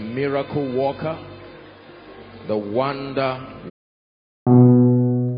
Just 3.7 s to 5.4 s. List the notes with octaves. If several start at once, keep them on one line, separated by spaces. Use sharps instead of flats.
B2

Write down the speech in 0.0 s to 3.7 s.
miracle worker, the wonder